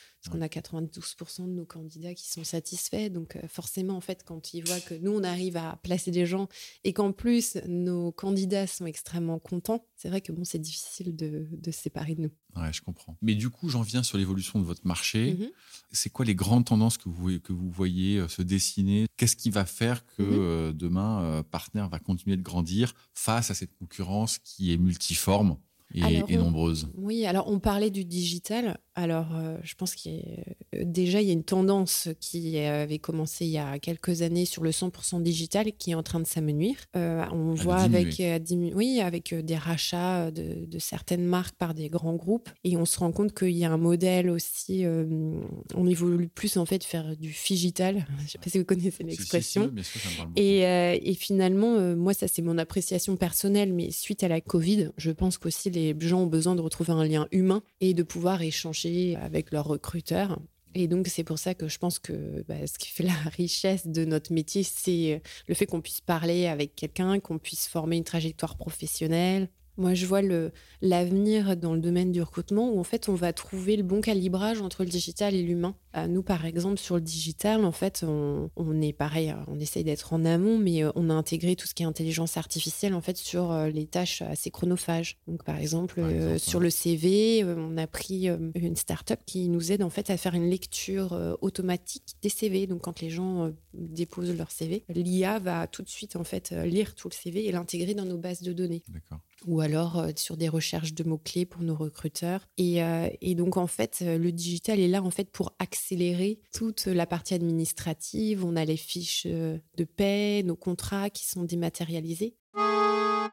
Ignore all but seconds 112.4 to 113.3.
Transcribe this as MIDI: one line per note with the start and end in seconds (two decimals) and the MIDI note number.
112.56 113.26 57
112.56 113.26 68